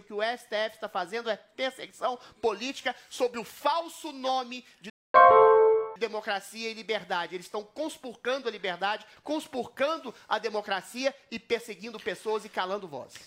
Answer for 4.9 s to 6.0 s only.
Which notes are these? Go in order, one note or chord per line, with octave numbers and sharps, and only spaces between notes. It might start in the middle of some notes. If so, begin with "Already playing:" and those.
C5 D#5 F5 C6 C#6
A4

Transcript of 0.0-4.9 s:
O que o STF está fazendo é perseguição política política sob o falso nome de